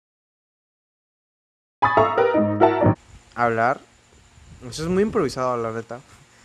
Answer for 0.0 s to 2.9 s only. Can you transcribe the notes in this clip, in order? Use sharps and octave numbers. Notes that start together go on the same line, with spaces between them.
G#5 B5 C#6 D#6 A6
A4 E5 F5 A#5 C#6 E6
G4 A#4 B4
G#2 D#4
E4 F#4 A#4 E5 F#5 A5
A#1 D#3 F#3 D5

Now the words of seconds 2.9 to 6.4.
hablar. Eso es muy improvisado la neta.